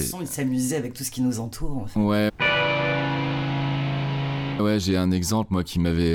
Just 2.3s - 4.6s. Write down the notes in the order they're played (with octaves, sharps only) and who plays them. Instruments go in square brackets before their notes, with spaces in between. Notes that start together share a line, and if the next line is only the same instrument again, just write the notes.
[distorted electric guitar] C#3 E3 [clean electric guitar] B4 D5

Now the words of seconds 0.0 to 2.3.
le son et s'amuser avec tout ce qui nous entoure. En fait. Ouais,